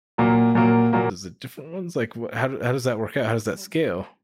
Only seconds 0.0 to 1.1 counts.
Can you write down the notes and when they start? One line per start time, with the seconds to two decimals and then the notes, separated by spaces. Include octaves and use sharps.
0.18 A#2 F#3 A#3
0.55 A#2 F#3 A#3
0.93 A#2 F#3 A#3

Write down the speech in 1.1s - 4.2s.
Is it different ones? Like how how does that work out? How does that scale?